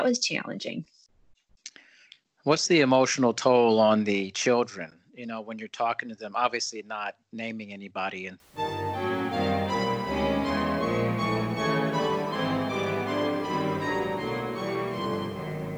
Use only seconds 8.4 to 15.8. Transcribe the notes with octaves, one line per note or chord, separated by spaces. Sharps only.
G1 G2 D#3 A5
A2 F#3 A#3 C#4 G5
F#2 D#3 G3 C4 F5
B1 A#2 G3 B5
D2 C3 D#3 G#3 C#4 B5
E2 C#3 E3 G#3 C6
A#1 A#2 F3 G#3 C#6
A#1 A2 E3 C#6
D#2 C#3 E3 A3 C#6
D#2 D3 G3 B5
G#1 G#2 E3 G#3 C4 C6
G#1 G#2 E3 G3 B3 D6
F2 D3 G3 C6
G1 F#2 D#3 G3 C4 B5
A1 G2 D3 F#3 A#5
B1 A2 F#3 A#3 C6
A2 E3 G3 A#3 C#6
G1 F2 C3 C6
G#1 F#2 D#3 F#3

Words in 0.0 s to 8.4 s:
was challenging. What's the emotional toll on the children? You know, when you're talking to them, obviously not naming anybody and